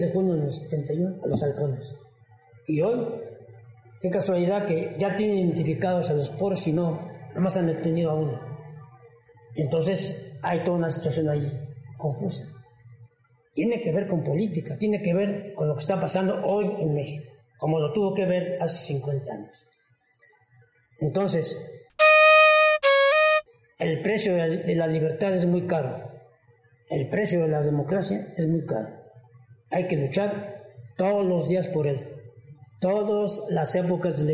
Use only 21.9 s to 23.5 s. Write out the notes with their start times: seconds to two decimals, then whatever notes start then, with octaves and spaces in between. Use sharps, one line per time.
21.99 D#5
22.83 C#5
23.12 D#5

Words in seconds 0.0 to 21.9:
de junio del 71 a los halcones. Y hoy, qué casualidad que ya tienen identificados a los poros y no, nada más han detenido a uno. Entonces hay toda una situación ahí confusa. Tiene que ver con política, tiene que ver con lo que está pasando hoy en México, como lo tuvo que ver hace 50 años. Entonces,